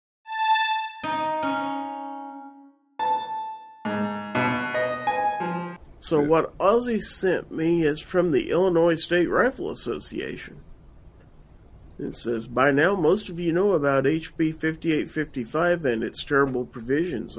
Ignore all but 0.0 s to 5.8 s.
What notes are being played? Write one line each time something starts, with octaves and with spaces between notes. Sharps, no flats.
A5
D#4
C#4
A5
G#2
B2
D#5
G#5
F3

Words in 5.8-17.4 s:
So Yeah. what Ozzy sent me is from the Illinois State Rifle Association. It says, By now, most of you know about HB 5855 and its terrible provisions.